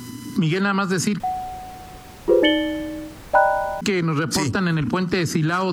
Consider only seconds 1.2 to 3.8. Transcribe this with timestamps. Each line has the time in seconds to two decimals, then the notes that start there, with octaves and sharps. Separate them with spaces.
1.23 F#5
2.28 F4 G4 G#4 B4 C5
2.42 D#4 D5 A6 C#7 F#7 G7
3.33 D5 D#5 G5 A#5 B5 F#6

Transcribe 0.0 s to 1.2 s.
Miguel, nada más decir